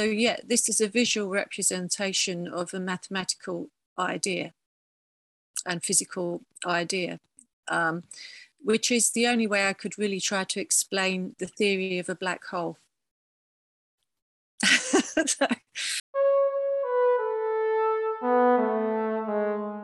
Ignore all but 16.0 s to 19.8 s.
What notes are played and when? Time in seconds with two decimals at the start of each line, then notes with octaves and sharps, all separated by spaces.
16.15 C#5
16.50 C#5
16.84 B4
17.19 A4
18.23 B3
18.58 A3
19.28 G#3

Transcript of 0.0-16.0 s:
yeah, this is a visual representation of a mathematical idea and physical idea, um, which is the only way I could really try to explain the theory of a black hole. so,